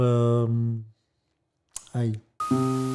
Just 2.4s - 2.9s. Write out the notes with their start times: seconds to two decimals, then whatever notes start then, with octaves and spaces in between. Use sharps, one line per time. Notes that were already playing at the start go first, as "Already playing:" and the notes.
Already playing: D#6
2.51 C3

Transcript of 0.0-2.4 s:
ehm ay,